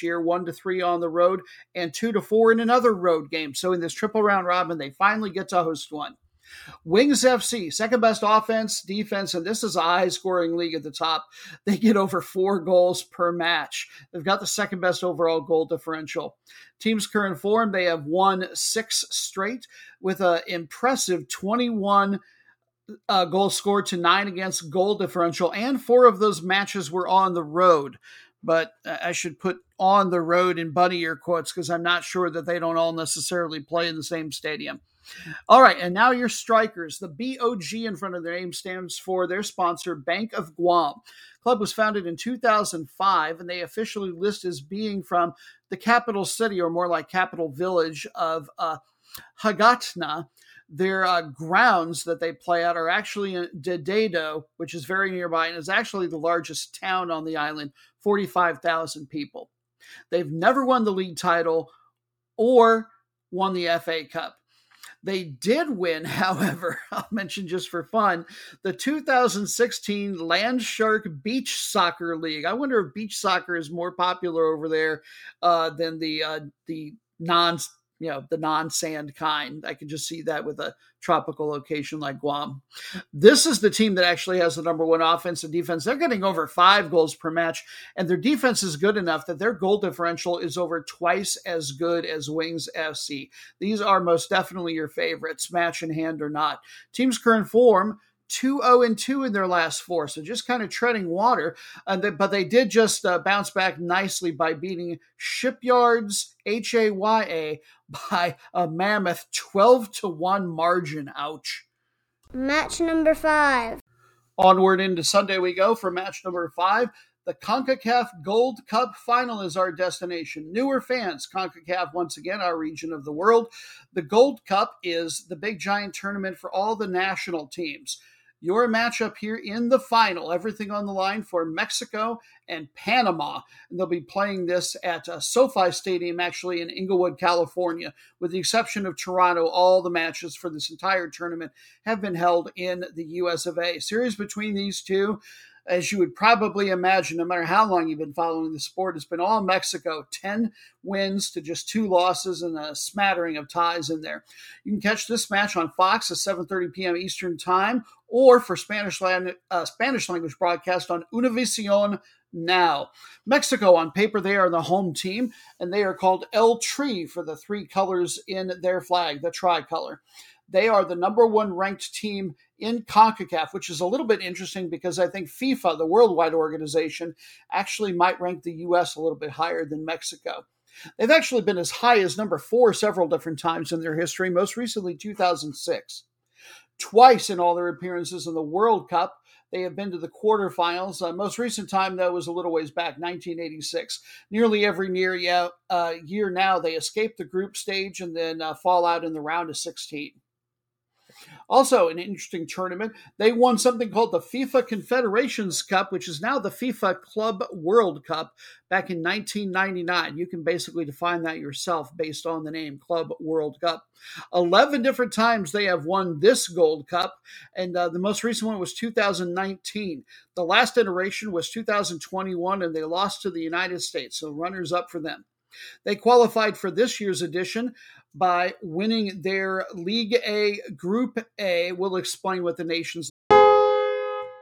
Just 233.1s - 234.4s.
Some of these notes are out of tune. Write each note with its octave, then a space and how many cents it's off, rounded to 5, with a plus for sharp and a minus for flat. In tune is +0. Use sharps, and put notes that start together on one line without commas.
G#4 +10 C5 -40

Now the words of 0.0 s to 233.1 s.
year, one to three on the road and two to four in another road game. So in this triple round robin, they finally get to host one. Wings FC, second best offense, defense, and this is a high scoring league at the top. They get over four goals per match. They've got the second best overall goal differential. Team's current form, they have won six straight with an impressive 21 uh, goals scored to nine against goal differential, and four of those matches were on the road. But I should put on the road in bunny ear quotes because I'm not sure that they don't all necessarily play in the same stadium. All right, and now your strikers. The BOG in front of their name stands for their sponsor, Bank of Guam. Club was founded in 2005, and they officially list as being from the capital city, or more like capital village of uh, Hagatna, their uh, grounds that they play at are actually in Dededo, which is very nearby and is actually the largest town on the island, 45,000 people. They've never won the league title or won the FA Cup. They did win, however, I'll mention just for fun, the 2016 Landshark Beach Soccer League. I wonder if beach soccer is more popular over there uh, than the uh, the non you know the non-sand kind. I can just see that with a tropical location like Guam. This is the team that actually has the number one offense and defense. They're getting over five goals per match, and their defense is good enough that their goal differential is over twice as good as Wings FC. These are most definitely your favorites, match in hand or not. Team's current form 2 0 and 2 in their last four. So just kind of treading water. Uh, they, but they did just uh, bounce back nicely by beating Shipyards H A Y A by a mammoth 12 to 1 margin. Ouch. Match number five. Onward into Sunday we go for match number five. The CONCACAF Gold Cup final is our destination. Newer fans, CONCACAF, once again, our region of the world. The Gold Cup is the big giant tournament for all the national teams your matchup here in the final. Everything on the line for Mexico and Panama. And they'll be playing this at uh, SoFi Stadium, actually in Inglewood, California. With the exception of Toronto, all the matches for this entire tournament have been held in the US of A. Series between these two as you would probably imagine, no matter how long you've been following the sport, it's been all Mexico 10 wins to just two losses and a smattering of ties in there. You can catch this match on Fox at 7.30 p.m. Eastern Time or for Spanish, uh, Spanish language broadcast on Univision now. Mexico, on paper, they are the home team, and they are called El Tri for the three colors in their flag, the tricolor. They are the number one ranked team in CONCACAF, which is a little bit interesting because I think FIFA, the worldwide organization, actually might rank the U.S. a little bit higher than Mexico. They've actually been as high as number four several different times in their history, most recently 2006. Twice in all their appearances in the World Cup, they have been to the quarterfinals. Uh, most recent time, though, was a little ways back, 1986. Nearly every year, yeah, uh, year now, they escape the group stage and then uh, fall out in the round of 16. Also, an interesting tournament. They won something called the FIFA Confederations Cup, which is now the FIFA Club World Cup back in 1999. You can basically define that yourself based on the name Club World Cup. 11 different times they have won this Gold Cup, and uh, the most recent one was 2019. The last iteration was 2021, and they lost to the United States, so runners up for them. They qualified for this year's edition by winning their League A Group A. We'll explain what the Nations